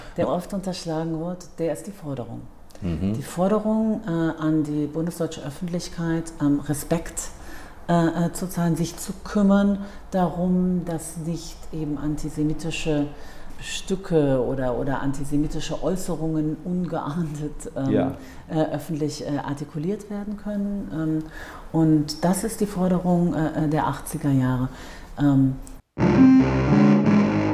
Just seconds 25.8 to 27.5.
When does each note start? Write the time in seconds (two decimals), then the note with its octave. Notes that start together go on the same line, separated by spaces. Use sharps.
25.98 D1 C2 G#2 F3
26.18 C4
26.40 C2
26.68 D3 G#3
27.04 A1 E3 G#3
27.25 G#1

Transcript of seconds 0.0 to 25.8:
Der oft unterschlagen wird, der ist die Forderung. Mhm. Die Forderung äh, an die bundesdeutsche Öffentlichkeit, ähm, Respekt äh, äh, zu zahlen, sich zu kümmern darum, dass nicht eben antisemitische Stücke oder, oder antisemitische Äußerungen ungeahndet ähm, ja. äh, öffentlich äh, artikuliert werden können. Ähm, und das ist die Forderung äh, der 80er Jahre. Ähm,